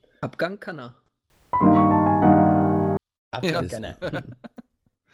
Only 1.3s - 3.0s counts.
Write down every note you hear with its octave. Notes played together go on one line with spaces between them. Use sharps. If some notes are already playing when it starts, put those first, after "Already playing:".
B5
G2 D#3 G3 A#3 D#4 C6
C#6
A5
G#5
G2 D#3 G3 A#3 D#4 F#5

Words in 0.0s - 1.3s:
Abgang kann er.